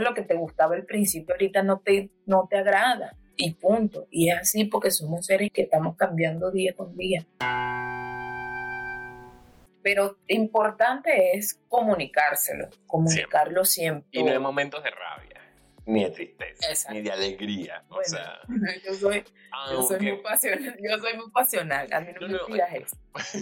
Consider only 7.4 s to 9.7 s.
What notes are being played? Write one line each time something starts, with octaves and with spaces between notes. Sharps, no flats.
B2 G5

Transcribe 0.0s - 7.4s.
lo que te gustaba al principio ahorita no te, no te agrada y punto, y es así porque somos seres que estamos cambiando día con día.